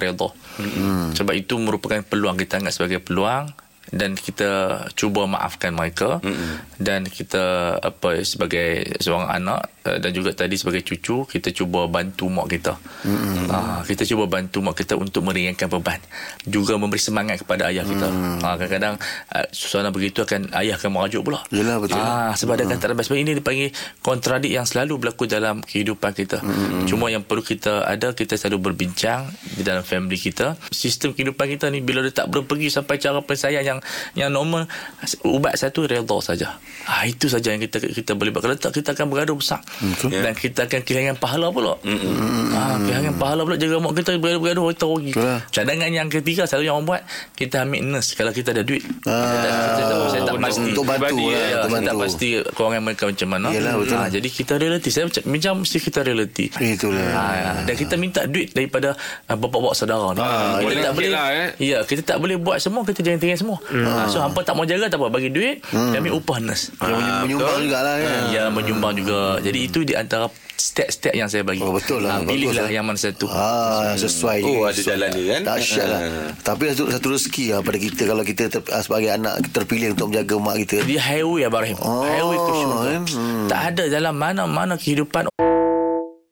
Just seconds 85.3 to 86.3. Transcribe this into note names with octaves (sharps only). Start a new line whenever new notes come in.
E4 B4 E5 A5